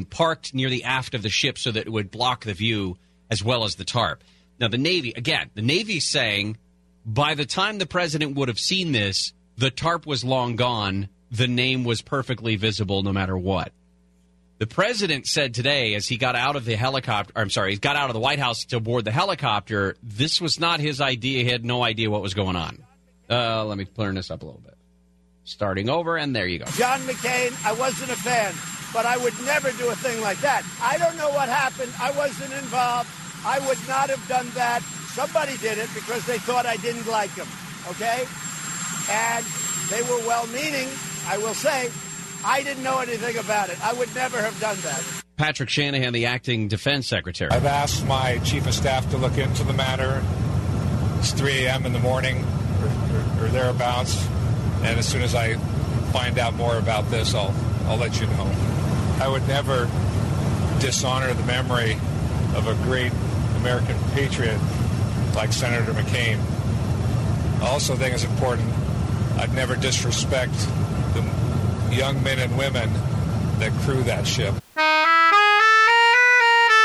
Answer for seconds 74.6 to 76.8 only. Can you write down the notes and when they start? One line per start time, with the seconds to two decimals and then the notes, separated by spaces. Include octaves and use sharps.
74.78 D#4
75.05 E4
75.32 G#4
75.60 A4
75.87 A#4
76.14 B4
76.41 A#4
76.69 A4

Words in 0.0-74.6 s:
parked near the aft of the ship so that it would block the view as well as the tarp. Now, the Navy again, the Navy's saying by the time the president would have seen this, the tarp was long gone. The name was perfectly visible no matter what. The president said today, as he got out of the helicopter, I'm sorry, he got out of the White House to board the helicopter, this was not his idea. He had no idea what was going on. Uh, let me turn this up a little bit. Starting over, and there you go. John McCain, I wasn't a fan, but I would never do a thing like that. I don't know what happened. I wasn't involved. I would not have done that. Somebody did it because they thought I didn't like him. Okay? And they were well meaning, I will say. I didn't know anything about it. I would never have done that. Patrick Shanahan, the acting defense secretary. I've asked my chief of staff to look into the matter. It's 3 a.m. in the morning or, or, or thereabouts, and as soon as I find out more about this, I'll I'll let you know. I would never dishonor the memory of a great American patriot like Senator McCain. I also think it's important I'd never disrespect the young men and women that crew that ship.